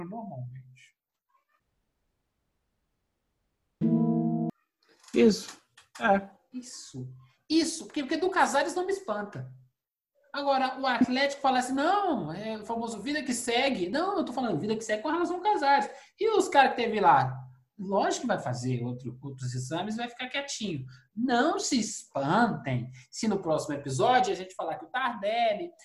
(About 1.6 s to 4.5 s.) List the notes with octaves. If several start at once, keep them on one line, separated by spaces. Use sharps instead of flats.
E3 A3 A#3 E4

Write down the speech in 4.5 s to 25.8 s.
Isso. É. Isso. Isso. Porque, porque do Casares não me espanta. Agora, o Atlético fala assim, não, é o famoso vida que segue. Não, eu tô falando vida que segue com relação ao Casares. E os caras que teve lá? Lógico que vai fazer outro, outros exames e vai ficar quietinho. Não se espantem se no próximo episódio a gente falar que o Tardelli,